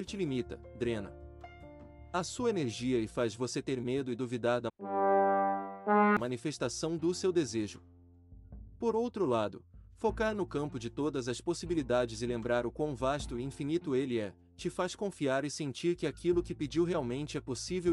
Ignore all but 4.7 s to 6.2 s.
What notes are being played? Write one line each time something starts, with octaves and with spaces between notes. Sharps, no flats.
G2 G3
G#3